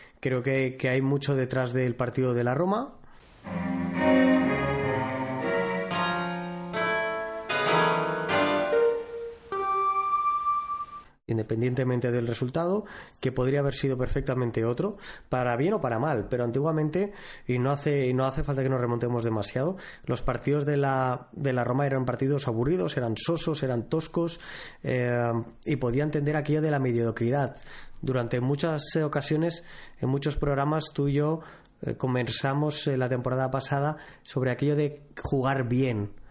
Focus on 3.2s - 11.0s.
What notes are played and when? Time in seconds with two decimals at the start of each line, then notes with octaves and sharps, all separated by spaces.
3.42 F2 G3
3.94 F#3 C4 D#4 F#4
4.43 D2 C#3 G#4
4.80 A2 C3
5.38 F#3 E4 A#4
5.91 F3 C#4 A#5
6.73 A3 E4
7.49 C#3 B3 B4 D#5 F5 G#5
7.66 D#3 E3 F#3 A3 B3 C#4
8.29 G3 B3 D4 F4 G4
8.73 A#4
9.52 G4 D6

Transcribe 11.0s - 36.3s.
independientemente del resultado, que podría haber sido perfectamente otro, para bien o para mal, pero antiguamente, y no hace, y no hace falta que nos remontemos demasiado, los partidos de la, de la Roma eran partidos aburridos, eran sosos, eran toscos, eh, y podía entender aquello de la mediocridad. Durante muchas ocasiones, en muchos programas, tú y yo eh, conversamos eh, la temporada pasada sobre aquello de jugar bien,